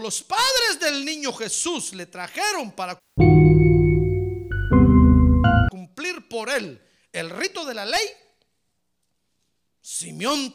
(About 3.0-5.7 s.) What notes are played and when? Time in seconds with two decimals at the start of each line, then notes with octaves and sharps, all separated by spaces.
3.18 A#1 G2 D#3 F4 F#4 C#7
4.51 G1 F#6
4.71 G1 D#2 C3 G3 B3 C6
5.44 G#1 E2 A2 F5 F6 F#6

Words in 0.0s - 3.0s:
los padres del niño Jesús le trajeron para